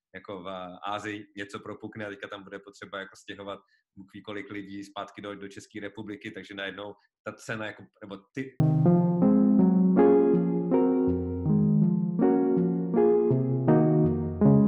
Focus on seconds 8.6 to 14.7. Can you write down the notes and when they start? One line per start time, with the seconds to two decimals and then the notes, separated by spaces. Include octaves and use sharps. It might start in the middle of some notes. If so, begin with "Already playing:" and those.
Already playing: C3 D#3
8.86 F3
9.22 G#3 C4
9.59 F#3
9.96 A#3 C#4 F4 G#4
10.33 F3
10.71 C4 F#4 A#4
11.07 F2
11.46 D#3 G#3
11.82 F3
12.19 A#3 C#4 F#4 A#4
12.57 F3
12.94 A#3 F4 G#4
13.30 C3
13.68 D#3 A#3 D#4 F#4
14.04 F2
14.41 C#3 G#3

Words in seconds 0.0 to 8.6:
jako v Ázii něco propukne a teďka tam bude potřeba jako stěhovat ví kolik lidí zpátky do, do České republiky, takže najednou ta cena, jako, nebo ty,